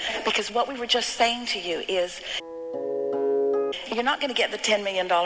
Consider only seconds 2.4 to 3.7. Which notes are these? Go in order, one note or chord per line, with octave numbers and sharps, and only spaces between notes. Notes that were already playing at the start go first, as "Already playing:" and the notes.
Already playing: E3
C#3
C#3
G#4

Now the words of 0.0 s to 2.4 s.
because what we were just saying to you is